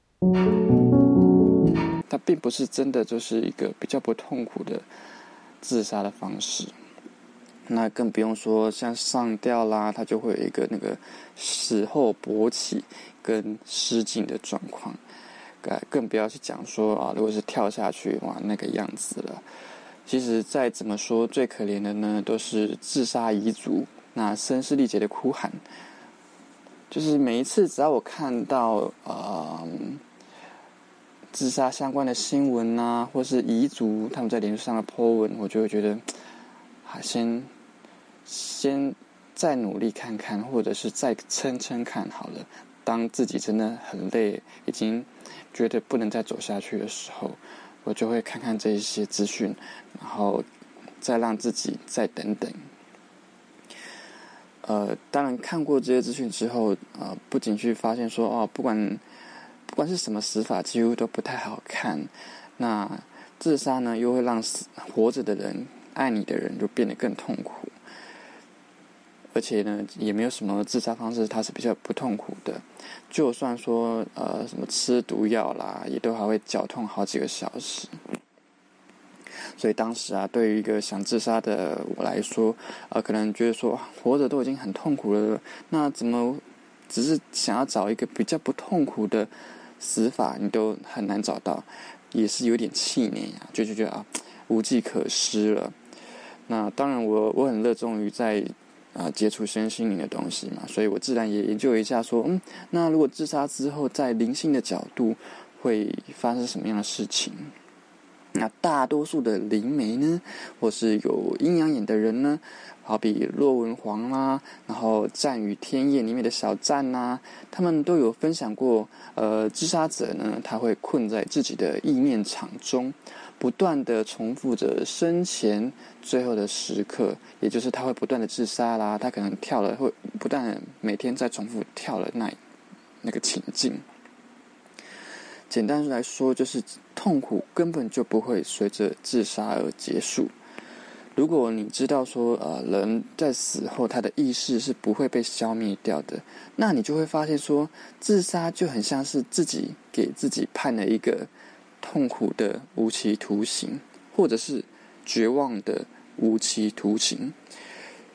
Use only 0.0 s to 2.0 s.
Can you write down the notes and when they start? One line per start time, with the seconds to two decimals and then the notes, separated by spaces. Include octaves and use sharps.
0.22 F#3
0.46 A3
0.69 B2
0.92 C#4
1.16 F#3
1.40 A3
1.62 E3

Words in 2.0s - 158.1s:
它并不是真的就是一个比较不痛苦的自杀的方式。那更不用说像上吊啦，它就会有一个那个死后勃起跟失禁的状况。更不要去讲说啊，如果是跳下去哇，那个样子了。其实再怎么说，最可怜的呢，都是自杀遗族，那声嘶力竭的哭喊。就是每一次，只要我看到啊，自杀相关的新闻呐，或是彝族他们在脸书上的 po 文，我就会觉得，啊，先先再努力看看，或者是再撑撑看好了。当自己真的很累，已经觉得不能再走下去的时候，我就会看看这一些资讯，然后再让自己再等等。呃，当然看过这些资讯之后，呃，不仅去发现说，哦，不管不管是什么死法，几乎都不太好看。那自杀呢，又会让死活着的人、爱你的人，就变得更痛苦。而且呢，也没有什么自杀方式，它是比较不痛苦的。就算说呃什么吃毒药啦，也都还会绞痛好几个小时。所以当时啊，对于一个想自杀的我来说，呃，可能觉得说活着都已经很痛苦了，那怎么只是想要找一个比较不痛苦的死法，你都很难找到，也是有点气馁啊，就就觉得啊无计可施了。那当然，我我很热衷于在。啊，接触身心灵的东西嘛，所以我自然也研究一下，说，嗯，那如果自杀之后，在灵性的角度会发生什么样的事情？那大多数的灵媒呢，或是有阴阳眼的人呢，好比洛文皇啦，然后《战与天夜》里面的小战呐，他们都有分享过，呃，自杀者呢，他会困在自己的意念场中。不断的重复着生前最后的时刻，也就是他会不断的自杀啦，他可能跳了，会不断每天在重复跳了那那个情境。简单来说，就是痛苦根本就不会随着自杀而结束。如果你知道说，呃，人在死后他的意识是不会被消灭掉的，那你就会发现说，自杀就很像是自己给自己判了一个。痛苦的无期徒刑，或者是绝望的无期徒刑。